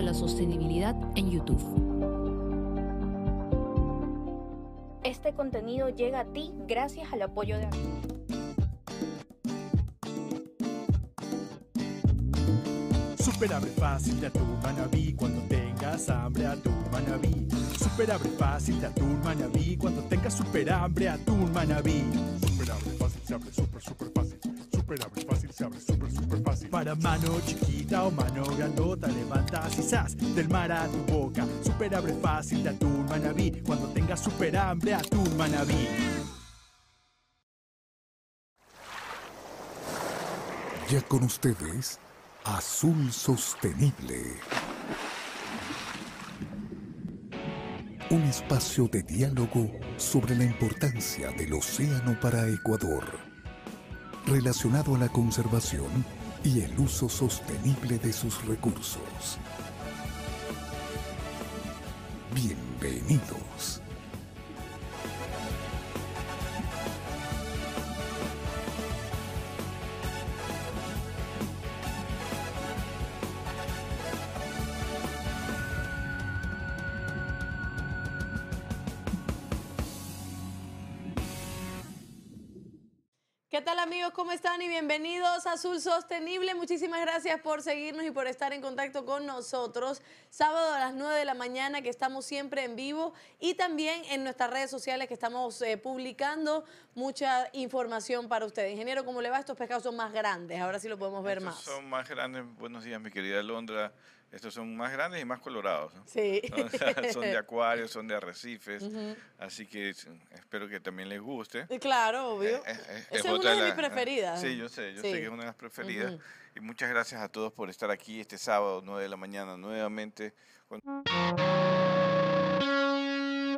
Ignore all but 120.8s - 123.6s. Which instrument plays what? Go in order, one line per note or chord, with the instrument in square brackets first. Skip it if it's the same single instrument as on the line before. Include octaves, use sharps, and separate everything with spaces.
[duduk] C#4
[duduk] F3 [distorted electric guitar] A#4 C#5
[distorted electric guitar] D#3 F#3 [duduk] C#5
[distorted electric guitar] C#4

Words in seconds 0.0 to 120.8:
la Sostenibilidad en YouTube. Este contenido llega a ti gracias al apoyo de Super abre fácil de atún manabí cuando tengas hambre atún manabí. Super abre fácil de atún manabí cuando tengas super hambre atún manabí. Super abre fácil se abre super super fácil. Super abre fácil se abre super super fácil. Para mano chiquita o mano grandota levantas y del mar a tu boca. Super abre fácil de atún manabí cuando tengas super hambre atún manabí. Ya con ustedes Azul Sostenible. Un espacio de diálogo sobre la importancia del océano para Ecuador, relacionado a la conservación y el uso sostenible de sus recursos. Bienvenidos. ¿Cómo están? Y bienvenidos a Azul Sostenible. Muchísimas gracias por seguirnos y por estar en contacto con nosotros. Sábado a las 9 de la mañana que estamos siempre en vivo y también en nuestras redes sociales que estamos eh, publicando mucha información para ustedes. Ingeniero, ¿cómo le va? Estos pescados son más grandes, ahora sí lo podemos ver Estos más. Son más grandes. Buenos días, mi querida Londra. Estos son más grandes y más colorados. ¿no? Sí. Son, son de acuarios, son de arrecifes. Así que eh, espero que también les guste. Claro, obvio. Eh, eh, Esa es una de mis la- preferidas. Sí, yo sé, yo Sí. sé que es una de las preferidas. Ujú. Y muchas gracias a todos por estar aquí este sábado, 9 de la mañana, nuevamente con